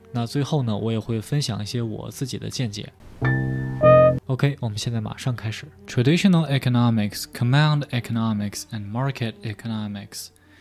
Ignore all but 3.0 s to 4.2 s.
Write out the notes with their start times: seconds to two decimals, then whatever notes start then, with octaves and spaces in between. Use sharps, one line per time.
3.22 C2 A6
3.83 F1 D#5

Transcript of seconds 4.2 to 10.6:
OK，我们现在马上开始。Traditional economics, command economics, and market economics.